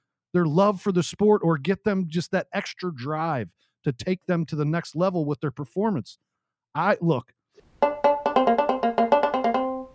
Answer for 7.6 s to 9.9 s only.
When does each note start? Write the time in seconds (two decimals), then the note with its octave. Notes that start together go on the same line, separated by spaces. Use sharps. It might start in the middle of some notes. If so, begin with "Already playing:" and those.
7.82 D4
8.04 D4
8.26 D4
8.36 C4
8.47 A#3
8.58 D4
8.69 C4
8.83 A#3
8.98 A#3
9.12 D4
9.23 D4
9.34 C4
9.44 A#3
9.54 C4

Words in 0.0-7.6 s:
their love for the sport or get them just that extra drive to take them to the next level with their performance. I look